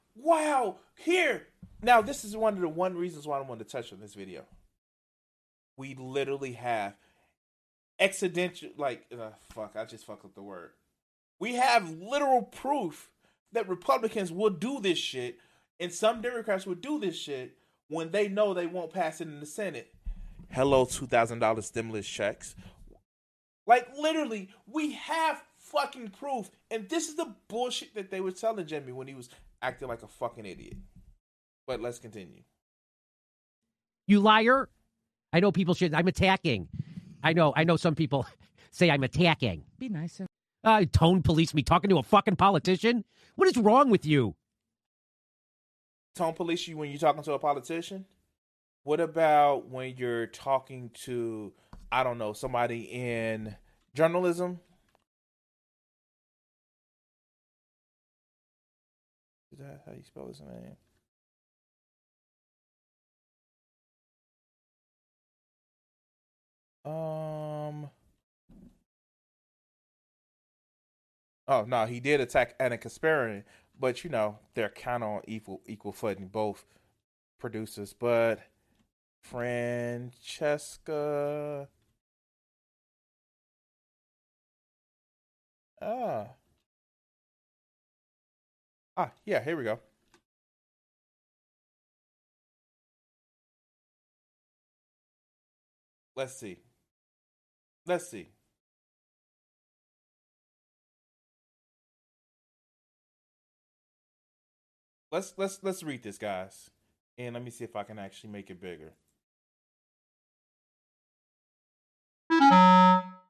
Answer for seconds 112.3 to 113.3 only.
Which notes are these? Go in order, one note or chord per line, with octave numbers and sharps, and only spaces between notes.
E4
C#4
F#3